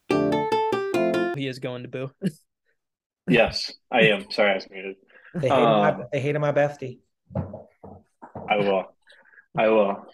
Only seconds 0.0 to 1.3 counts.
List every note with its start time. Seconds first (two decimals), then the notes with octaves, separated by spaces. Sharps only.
0.11 F2 D3 A3 D4 G4
0.32 A4
0.52 A4
0.72 G4
0.93 F3 A3 C4 E4 F4
1.14 F4